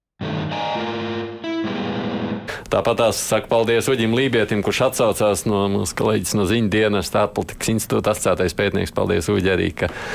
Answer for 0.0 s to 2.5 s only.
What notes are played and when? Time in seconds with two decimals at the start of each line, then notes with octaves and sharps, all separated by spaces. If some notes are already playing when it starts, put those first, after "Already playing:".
0.21 G2 D#3 A3
0.51 D5 D#5 G#5 A#5
0.75 A3 F4 A#4
1.44 E4
1.64 A2 G3 G#3 B3